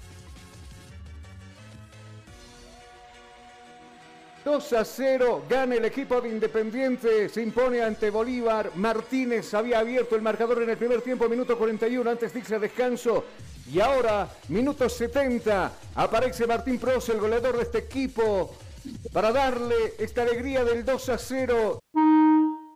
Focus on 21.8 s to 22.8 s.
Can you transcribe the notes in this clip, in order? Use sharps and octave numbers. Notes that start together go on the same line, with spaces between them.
D#4